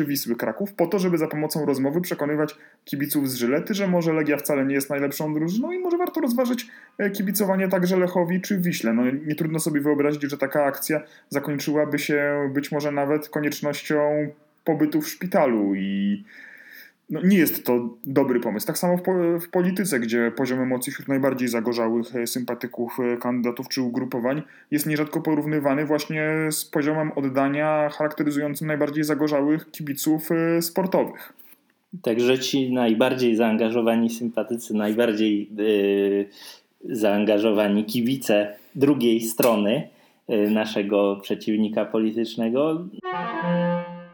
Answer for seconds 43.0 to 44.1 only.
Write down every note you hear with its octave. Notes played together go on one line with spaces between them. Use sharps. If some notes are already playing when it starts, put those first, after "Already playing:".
F#4
F3
A#3
E4
F3